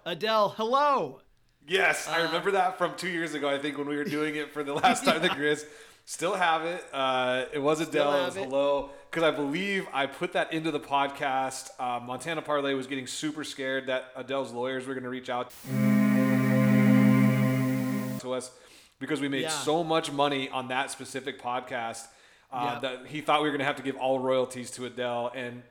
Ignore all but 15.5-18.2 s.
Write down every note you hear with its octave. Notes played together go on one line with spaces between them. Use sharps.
C3 G#3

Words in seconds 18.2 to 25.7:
to us because we made Yeah. so much money on that specific podcast. Uh, Yeah. That he thought we were going to have to give all royalties to Adele, and